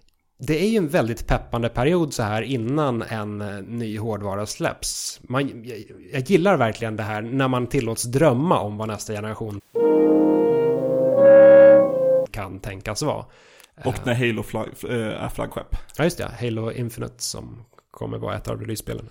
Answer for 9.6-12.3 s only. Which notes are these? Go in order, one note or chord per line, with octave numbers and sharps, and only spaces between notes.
A#2 F3 G#3 C4 D#4 A#4
A#4
E2 C3 D#3
C5
B2 G3 A#3 D#4 C#5
E2 C#3 E3 C5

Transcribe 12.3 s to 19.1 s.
kan tänkas vara. Och när Halo flag, äh, är flaggskepp. Ja, just det. Halo Infinite som kommer vara ett av release-spelen.